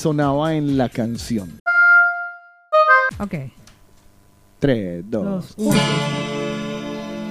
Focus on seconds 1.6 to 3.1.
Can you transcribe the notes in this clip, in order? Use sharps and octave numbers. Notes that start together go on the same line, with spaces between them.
F5
D#5
C5